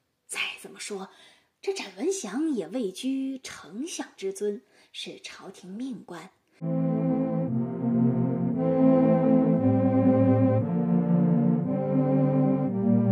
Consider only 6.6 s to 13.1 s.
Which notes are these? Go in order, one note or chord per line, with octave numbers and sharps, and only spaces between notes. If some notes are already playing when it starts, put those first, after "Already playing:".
Already playing: E3 A3 C4
C3 F3 A#3
E3 A3 C4
A2 G3 C4
D3 F3 A#3
D3 G3 C4
A#2 G3 A#3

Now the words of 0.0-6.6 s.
再怎么说，这展文祥也位居丞相之尊，是朝廷命官，